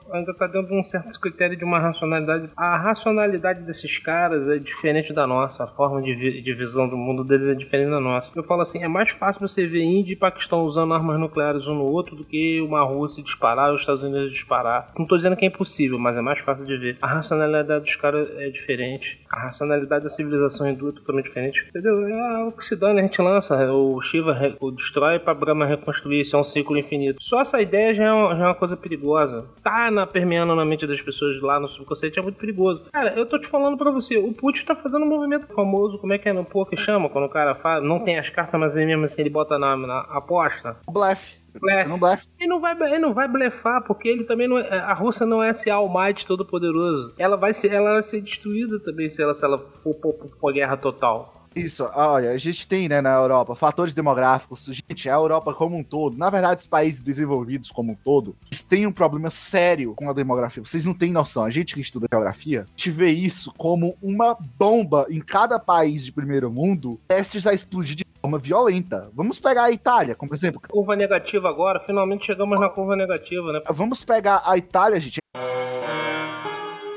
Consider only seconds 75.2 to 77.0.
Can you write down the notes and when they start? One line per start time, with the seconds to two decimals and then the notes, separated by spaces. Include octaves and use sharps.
75.35 B2
75.81 A#2 D#3
76.45 G#4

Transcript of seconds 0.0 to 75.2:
ainda tá dentro de um certo critério de uma racionalidade. A racionalidade desses caras é diferente da nossa, a forma de, vi- de visão do mundo deles é diferente da nossa. Eu falo assim, é mais fácil você ver Índia e Paquistão usando armas nucleares um no outro do que uma Rússia disparar e os Estados Unidos disparar. Não tô dizendo que é impossível, mas é mais fácil de ver. A racionalidade dos caras é diferente. A racionalidade da civilização hindu é totalmente diferente. Entendeu? É o que se dane, a gente lança. O Shiva o destrói pra Brahma reconstruir. Isso é um ciclo infinito. Só essa ideia já é, uma, já é uma coisa perigosa. Tá na, permeando na mente das pessoas lá no subconsciente é muito perigoso. Cara, eu tô te falando pra você. O Putin tá fazendo um movimento famoso. Como é que é no pô que chama? Quando o cara faz, não tem as cartas, mas ele mesmo assim ele bota na, na aposta. Blefe. Blefe. Não blefe. Ele não vai, ele não vai blefar, porque ele também não é, a Rússia não é esse All Might todo poderoso. Ela vai ser, ela vai ser destruída também se ela, se ela for por guerra total. Isso, olha, a gente tem, né, na Europa, fatores demográficos. Gente, a Europa como um todo, na verdade, os países desenvolvidos como um todo, eles têm um problema sério com a demografia. Vocês não têm noção. A gente que estuda geografia, a gente vê isso como uma bomba em cada país de primeiro mundo, prestes a explodir de forma violenta. Vamos pegar a Itália, como exemplo. Curva negativa agora, finalmente chegamos na curva negativa, né? Vamos pegar a Itália, gente.